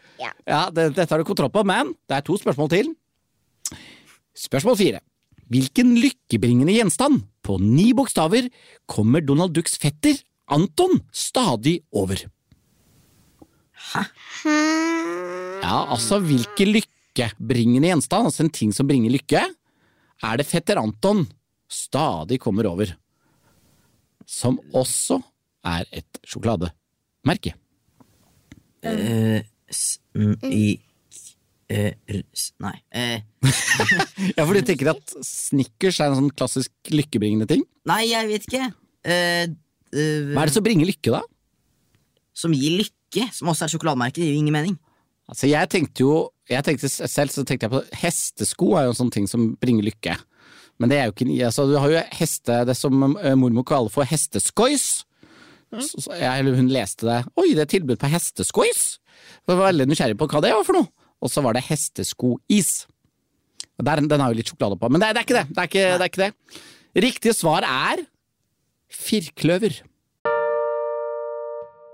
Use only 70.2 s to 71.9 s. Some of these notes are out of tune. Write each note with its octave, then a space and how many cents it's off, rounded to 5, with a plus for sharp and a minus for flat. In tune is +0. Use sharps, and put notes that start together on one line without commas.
A#4 +0 D5 +15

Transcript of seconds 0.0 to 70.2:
Ja. det, dette har du kontroll på, men det er to spørsmål til. Spørsmål fire. Hvilken lykkebringende gjenstand på ni bokstaver kommer Donald Ducks fetter Anton stadig over? Hæ? Ja, altså hvilken lykkebringende gjenstand, altså en ting som bringer lykke, er det fetter Anton stadig kommer over? Som også er et sjokolademerke. Eh, n, i, eh, nei. Eh, Ja, for du tenker at Snickers er en sånn klassisk lykkebringende ting? nei, jeg vet ikke. Eh, uh, Hva er det som bringer lykke, da? som gir lykke, som også er sjokolademerke, det gir jo ingen mening. Altså, jeg tenkte jo jeg tenkte Selv så tenkte jeg på hestesko er jo en sånn ting som bringer lykke. Men det er jo ikke altså, Du har jo heste, det som mormor kaller for hesteskois. Så, så jeg, eller hun leste det. Oi, det er tilbud på hesteskois! Jeg var veldig nysgjerrig på hva det var for noe. Og så var det hesteskois. Der, den har jo litt sjokolade på, men det, det er ikke det. Det er ikke, det er ikke det. Riktig svar er firkløver.